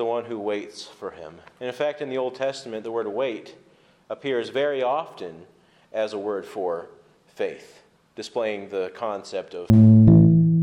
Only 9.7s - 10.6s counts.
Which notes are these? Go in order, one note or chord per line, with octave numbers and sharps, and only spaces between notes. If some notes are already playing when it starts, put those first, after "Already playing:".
Already playing: A2
E3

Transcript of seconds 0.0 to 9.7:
the one who waits for him. And in fact, in the Old Testament, the word wait appears very often as a word for faith, displaying the concept of